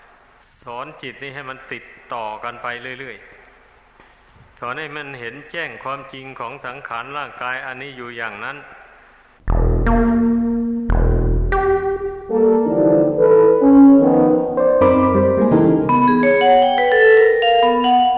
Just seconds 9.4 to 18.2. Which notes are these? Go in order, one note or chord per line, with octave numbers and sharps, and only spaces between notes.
E1
A#3
E1
G4
G3 A#3 A4
D3 E3 F3 G3 D4 D#4
E3 A4 B4
C#4
D#3 F3 B3
C5 D5
F#2 C4 D#4 A#4 B5 D6
G3 C5
G3 G#3 A#3 G#4
C#3 E3 D#4 G4 A4 A#4
B3
G#4
C#5
F#5
G5
B4
A4
A#4
F5
B3
F#5